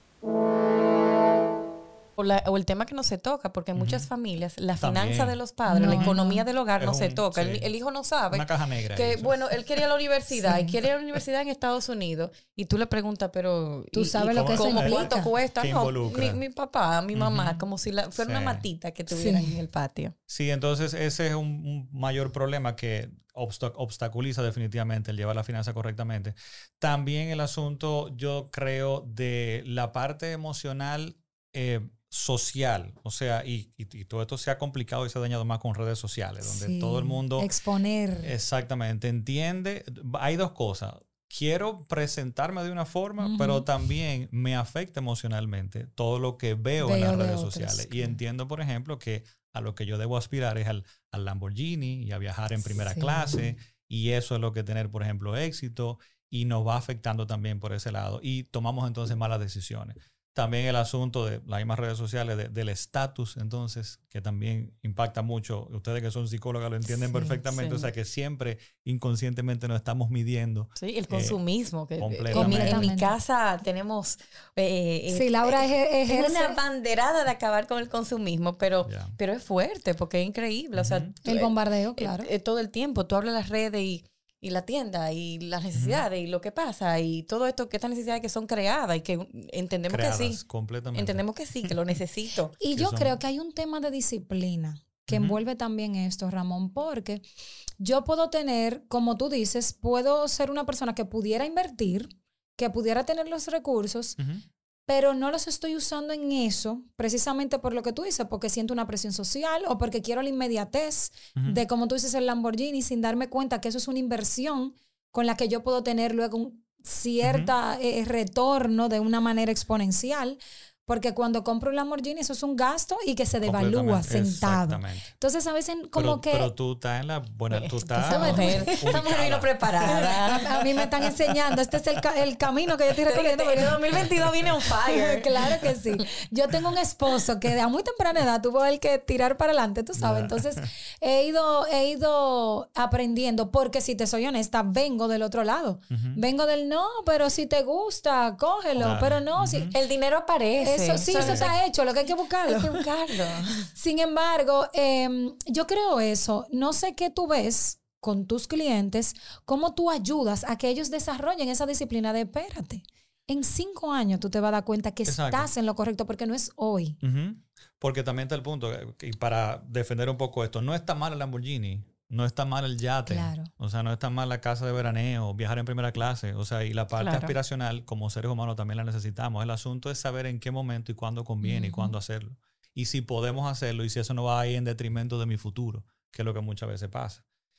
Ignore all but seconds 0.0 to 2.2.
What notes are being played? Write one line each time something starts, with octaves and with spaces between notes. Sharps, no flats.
E3 G#3 A3